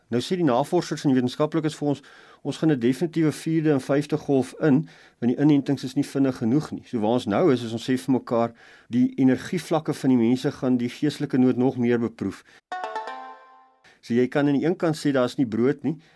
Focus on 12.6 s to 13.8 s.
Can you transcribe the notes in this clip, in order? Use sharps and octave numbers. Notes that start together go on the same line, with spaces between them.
F#4
A3
A4
C4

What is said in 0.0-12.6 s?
Nou sê die navorsers en wetenskaplikes vir ons ons gaan 'n definitiewe vierde en vyfde golf in, want die inentings is nie vinnig genoeg nie. So waar ons nou is, is ons sê vir mekaar die energievlakke van die mense gaan die geestelike nood nog meer beproef.